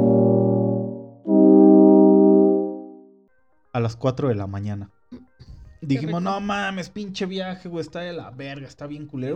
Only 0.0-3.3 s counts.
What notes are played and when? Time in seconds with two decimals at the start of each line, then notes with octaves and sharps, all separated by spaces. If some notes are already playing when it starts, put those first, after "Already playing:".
Already playing: A#2 G3 A#3 C#4
1.27 G3 C4 D#4 G4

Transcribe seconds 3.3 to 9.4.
A las 4 de la mañana. Dijimos, no mames, pinche viaje, güey, está de la verga, está bien culero.